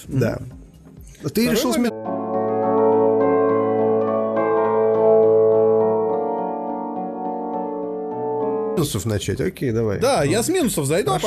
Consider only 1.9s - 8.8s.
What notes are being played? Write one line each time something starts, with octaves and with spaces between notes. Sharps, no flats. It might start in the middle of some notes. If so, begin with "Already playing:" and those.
Already playing: A2 A4
F#3 A3 C#4 F4
A2 F#4
G#4
F#3 A3 C#4 A4
A#4
A2 B4
F#3 A3 C#4 C5
A2 B4
E3 A3
D5
A2 C#5
E3 A3 C5
A#4
A2 B4
E3 A3
A2
E3 A3
F#3 A#4
A#3 D4
F#3
A#3 D4
F#3
A#3 D4
F#3 A4
A#3 D4
B2 A4
G#3 C#4